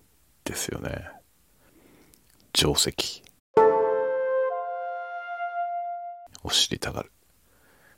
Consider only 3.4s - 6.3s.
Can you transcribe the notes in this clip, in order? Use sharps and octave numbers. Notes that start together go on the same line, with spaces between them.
A4 C5
F5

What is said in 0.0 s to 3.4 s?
ですよね。定石